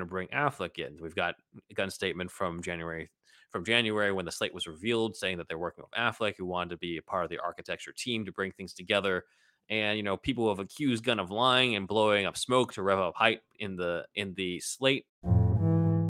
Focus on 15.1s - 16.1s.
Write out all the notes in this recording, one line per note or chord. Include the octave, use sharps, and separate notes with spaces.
F2 A2
G#2 E3